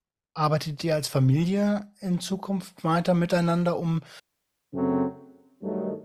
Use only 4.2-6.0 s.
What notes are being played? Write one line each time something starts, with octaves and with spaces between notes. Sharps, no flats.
F#2 C#3 F#3 A3 C4
G2 D#3 F#3 A3